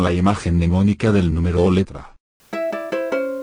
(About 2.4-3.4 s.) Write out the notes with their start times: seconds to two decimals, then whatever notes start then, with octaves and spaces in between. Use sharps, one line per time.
2.53 E4 E5
2.72 E4 D5
2.92 E4 C5
3.12 C#4 C5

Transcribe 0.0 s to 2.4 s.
la imagen mnemónica del número o letra.